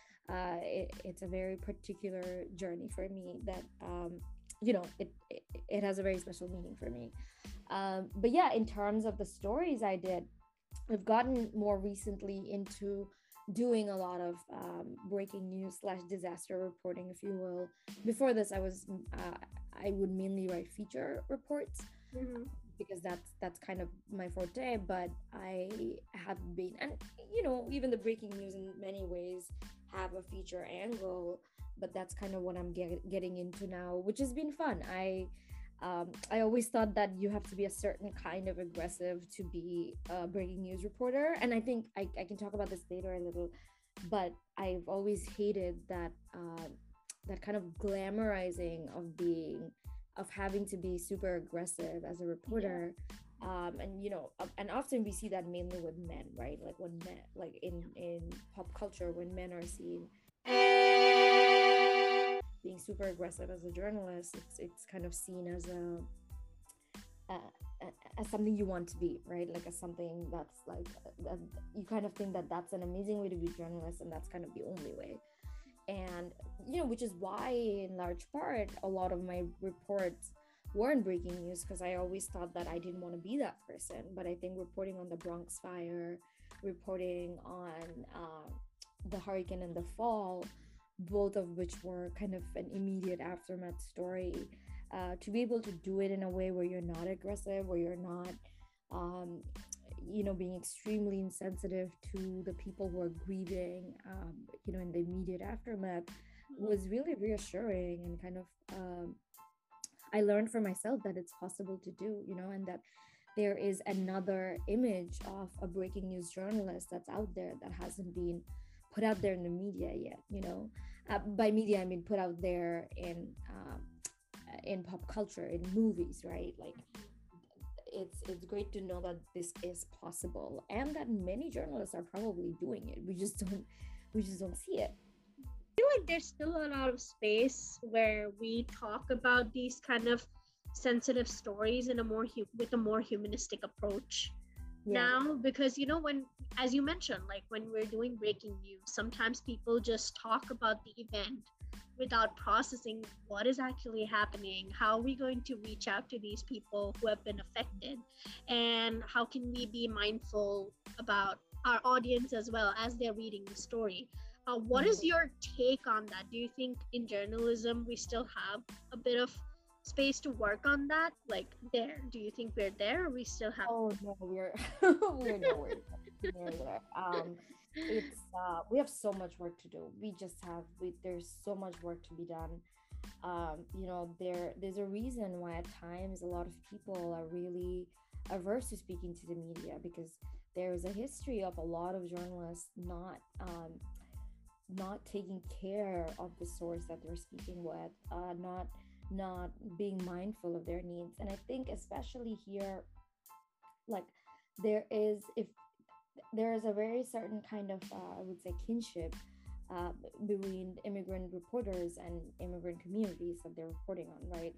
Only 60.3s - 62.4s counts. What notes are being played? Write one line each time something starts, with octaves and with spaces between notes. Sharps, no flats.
B3 G4